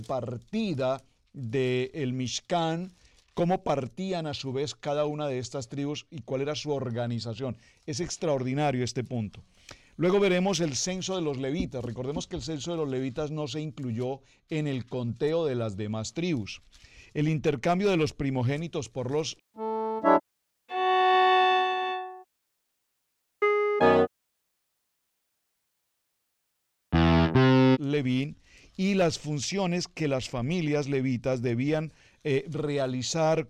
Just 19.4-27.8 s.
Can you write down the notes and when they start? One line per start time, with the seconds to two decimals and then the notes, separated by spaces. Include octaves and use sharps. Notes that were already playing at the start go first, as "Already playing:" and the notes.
19.57 A3
20.04 F#3 G#3 D4 E4 C#5 E5
20.74 F#4 A5
23.42 G#4
23.81 F#2 D#3 B3 G#5
26.93 E2
27.35 C3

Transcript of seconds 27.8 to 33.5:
levín y las funciones que las familias levitas debían eh, realizar